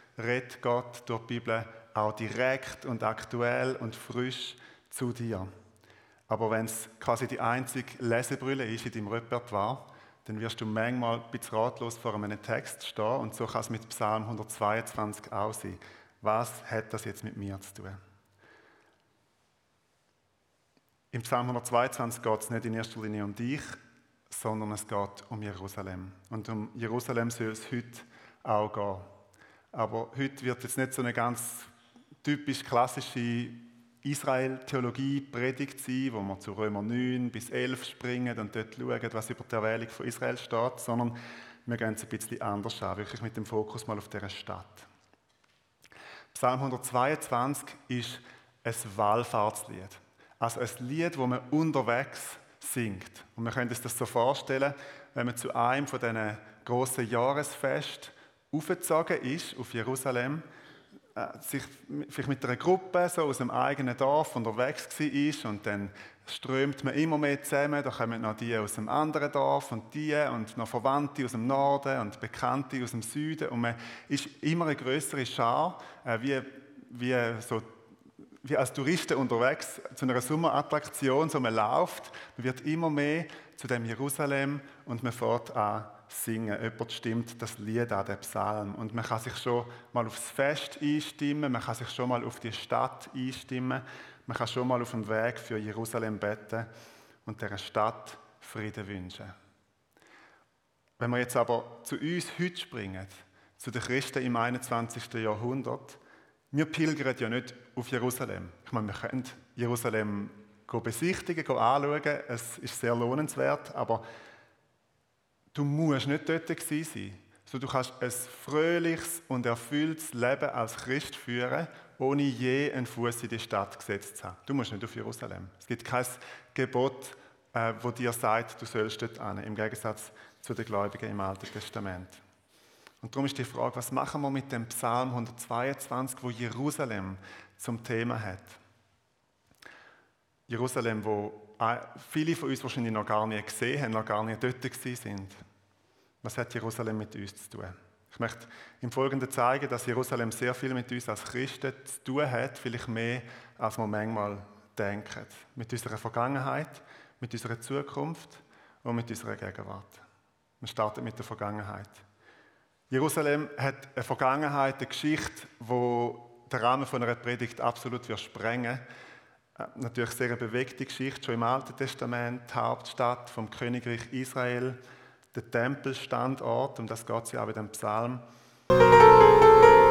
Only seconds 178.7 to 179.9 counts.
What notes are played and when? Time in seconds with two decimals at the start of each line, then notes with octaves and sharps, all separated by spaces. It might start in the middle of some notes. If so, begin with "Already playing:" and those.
Already playing: B2 F#3 C5
178.80 A#4
178.92 A#4
179.00 A4
179.21 G#4
179.42 A4
179.63 A#4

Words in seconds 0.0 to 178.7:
redet Gott durch die Bibel auch direkt und aktuell und frisch zu dir. Aber wenn es quasi die einzige Lesebrille ist in deinem Repertoire, dann wirst du manchmal ein bisschen ratlos vor einem Text stehen und so kann es mit Psalm 122 auch sein. Was hat das jetzt mit mir zu tun? Im Psalm 122 geht es nicht in erster Linie um dich, sondern es geht um Jerusalem. Und um Jerusalem soll es heute auch gehen. Aber heute wird jetzt nicht so eine ganz typisch klassische Israel-Theologie predigt sein, wo wir zu Römer 9 bis 11 springen und dort schauen, was über die Erwählung von Israel steht, sondern wir gehen es ein bisschen anders an, wirklich mit dem Fokus mal auf dieser Stadt. Psalm 122 ist ein Wallfahrtslied. Also ein Lied, wo man unterwegs singt. Und wir können uns das so vorstellen, wenn man zu einem von diesen grossen Jahresfest aufgezogen ist auf Jerusalem, sich vielleicht mit einer Gruppe so aus dem eigenen Dorf unterwegs war und dann strömt man immer mehr zusammen, da kommen noch die aus dem anderen Dorf und die und noch Verwandte aus dem Norden und Bekannte aus dem Süden. Und man ist immer eine größere Schar, äh, wie, wie, so, wie als Touristen unterwegs zu einer Sommerattraktion, so man läuft, man wird immer mehr zu dem Jerusalem und man fährt an singen. Jemand stimmt das Lied an, den Psalm. Und man kann sich schon mal aufs Fest einstimmen, man kann sich schon mal auf die Stadt einstimmen, man kann schon mal auf dem Weg für Jerusalem beten und der Stadt Frieden wünschen. Wenn wir jetzt aber zu uns heute springen, zu den Christen im 21. Jahrhundert, wir pilgern ja nicht auf Jerusalem. Ich meine, wir können Jerusalem besichtigen, anschauen, es ist sehr lohnenswert, aber Du musst nicht dort gewesen sein. So, du kannst ein fröhliches und erfülltes Leben als Christ führen, ohne je einen Fuß in die Stadt gesetzt zu haben. Du musst nicht auf Jerusalem. Es gibt kein Gebot, äh, wo dir sagt, du sollst dort hin, im Gegensatz zu den Gläubigen im Alten Testament. Und darum ist die Frage, was machen wir mit dem Psalm 122, wo Jerusalem zum Thema hat? Jerusalem, wo viele von uns wahrscheinlich noch gar nie gesehen haben, noch gar nie dort sind. Was hat Jerusalem mit uns zu tun? Ich möchte im Folgenden zeigen, dass Jerusalem sehr viel mit uns als Christen zu tun hat, vielleicht mehr, als wir manchmal denken. Mit unserer Vergangenheit, mit unserer Zukunft und mit unserer Gegenwart. Wir starten mit der Vergangenheit. Jerusalem hat eine Vergangenheit, eine Geschichte, wo der Rahmen einer Predigt absolut sprengen wird natürlich sehr eine bewegte Geschichte, schon im Alten Testament, Hauptstadt vom Königreich Israel, der Tempelstandort, um das geht es ja auch in dem Psalm.